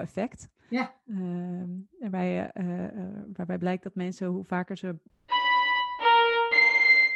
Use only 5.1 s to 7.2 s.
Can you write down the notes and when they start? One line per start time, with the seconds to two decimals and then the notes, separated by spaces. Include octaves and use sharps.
5.30 B5
6.01 A#4
6.53 C7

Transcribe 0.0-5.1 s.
effect. Ja. Uh, waarbij, uh, waarbij blijkt dat mensen, hoe vaker ze